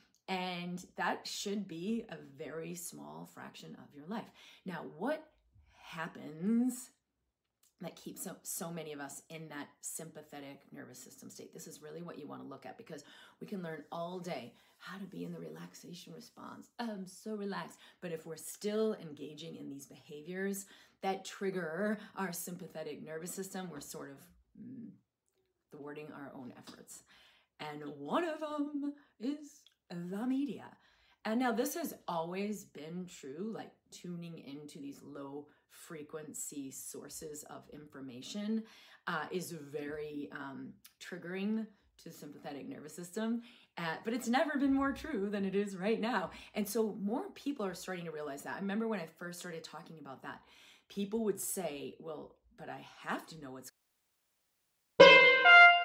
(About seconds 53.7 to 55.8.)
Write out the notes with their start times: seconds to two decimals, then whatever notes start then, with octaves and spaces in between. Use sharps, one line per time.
55.00 B4 C5
55.45 F5